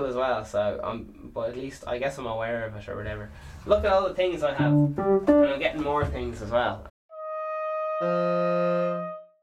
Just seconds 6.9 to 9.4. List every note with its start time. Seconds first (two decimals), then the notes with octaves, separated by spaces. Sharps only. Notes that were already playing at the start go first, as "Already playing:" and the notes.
7.11 D#5
8.02 F3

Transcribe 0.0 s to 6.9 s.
as well, so I'm. But at least I guess I'm aware of it or whatever. Look at all the things I have, and I'm getting more things as well.